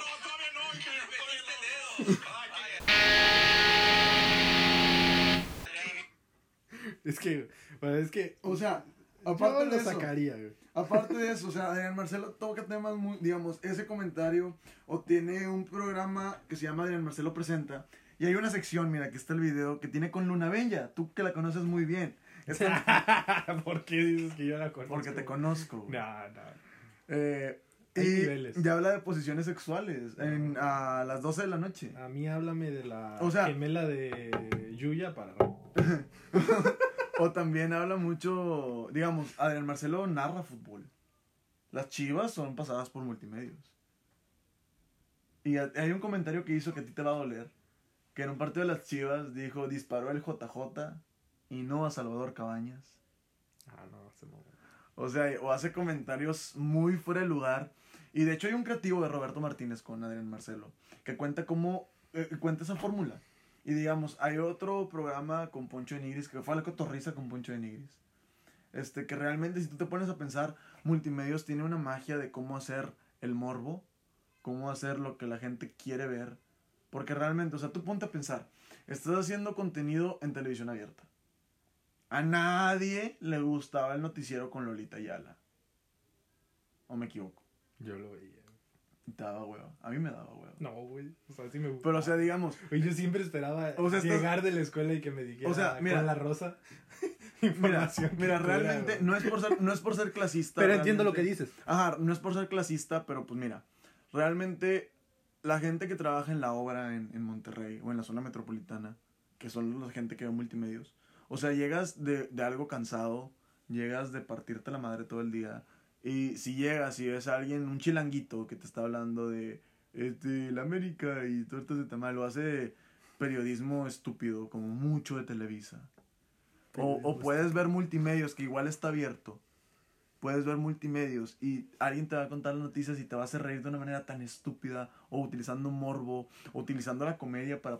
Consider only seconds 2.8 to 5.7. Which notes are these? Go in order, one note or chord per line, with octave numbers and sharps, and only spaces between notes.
F2 G#3